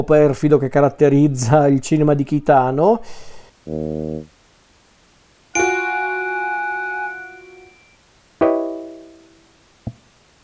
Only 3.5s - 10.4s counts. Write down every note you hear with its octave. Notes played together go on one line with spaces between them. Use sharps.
D#2
F4 F#4 F#5 G#5 D7
E4 G4 B4 C#5 D#5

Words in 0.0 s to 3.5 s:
perfido che caratterizza il cinema di Kitano.